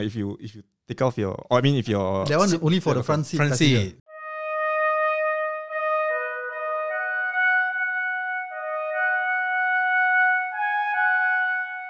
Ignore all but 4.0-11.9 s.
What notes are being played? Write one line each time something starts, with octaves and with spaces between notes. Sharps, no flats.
D#5
D#5
B4
D#5
F#5
F#5
F#5
D#5
F#5
G#5
F#5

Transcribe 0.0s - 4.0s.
If you if you take off your, or I mean, if your That one only for the front seat. Front seat.